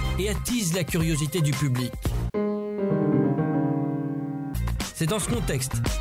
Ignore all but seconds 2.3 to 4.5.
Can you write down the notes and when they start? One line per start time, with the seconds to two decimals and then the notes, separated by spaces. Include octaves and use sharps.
2.34 G#3
2.78 G3
2.90 D#3
3.01 D3
3.12 C3
3.24 C#3
3.38 D#3
3.53 C#3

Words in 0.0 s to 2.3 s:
et attisent la curiosité du public.